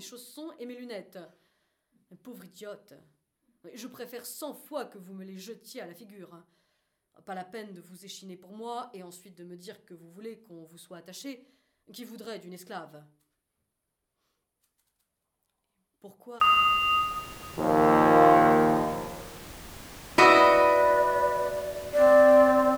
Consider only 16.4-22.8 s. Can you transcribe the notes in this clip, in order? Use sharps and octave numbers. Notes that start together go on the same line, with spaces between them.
D#6
D#2 A#2 F3
E4 F#4 B4 D5 D#5
C4 D5